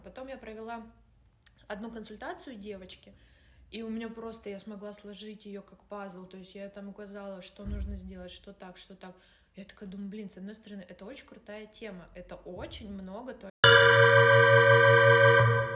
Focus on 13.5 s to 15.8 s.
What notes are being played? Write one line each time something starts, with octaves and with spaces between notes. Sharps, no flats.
A#2 A#4 C#5 B5 D6 G6